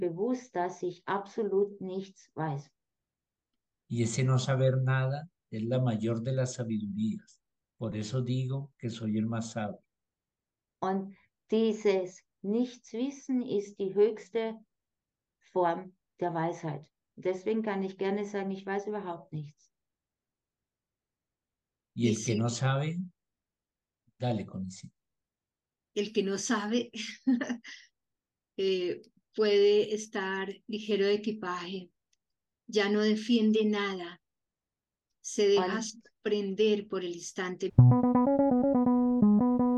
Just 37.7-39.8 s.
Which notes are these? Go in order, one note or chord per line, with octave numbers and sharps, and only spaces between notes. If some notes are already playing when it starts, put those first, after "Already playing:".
B2
B3
B3
B3
C#4
C#4
B3
C#4
B3
B3
G#3
B3
B3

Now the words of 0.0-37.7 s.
bewusst, dass ich absolut nichts weiß. Y ese no saber nada es la mayor de las sabidurías. Por eso digo que soy el más sabio. Und dieses Nichtswissen ist die höchste Form der Weisheit. Deswegen kann ich gerne sagen, ich weiß überhaupt nichts. Y Y el que sí. no sabe, dale con. El que no sabe eh, puede estar ligero de equipaje, ya no defiende nada, se deja sorprender por el instante